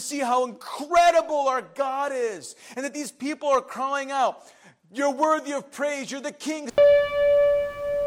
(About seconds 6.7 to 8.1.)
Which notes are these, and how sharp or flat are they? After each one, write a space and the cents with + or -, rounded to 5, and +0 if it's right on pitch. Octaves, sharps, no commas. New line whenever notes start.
D5 -35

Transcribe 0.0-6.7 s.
see how incredible our God is. And that these people are crying out, You're worthy of praise. You're the King.